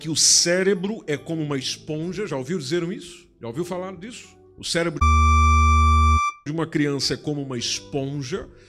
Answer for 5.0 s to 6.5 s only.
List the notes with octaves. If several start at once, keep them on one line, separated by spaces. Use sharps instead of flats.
D#2 D6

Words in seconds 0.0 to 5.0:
que o cérebro é como uma esponja. Já ouviu dizer isso? Já ouviu falar disso? O cérebro